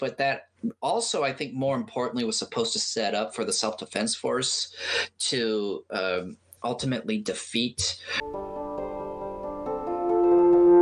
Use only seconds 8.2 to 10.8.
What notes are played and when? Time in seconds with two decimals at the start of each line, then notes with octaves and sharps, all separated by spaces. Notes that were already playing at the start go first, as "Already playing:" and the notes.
Already playing: D4 A4
8.33 G3
8.56 D4
8.78 G3 C5
9.00 G3
9.21 G3
9.43 D4
9.66 C4 A4
9.87 F4
10.09 F4 A4
10.24 C5
10.31 F3
10.38 F5
10.53 F3 A5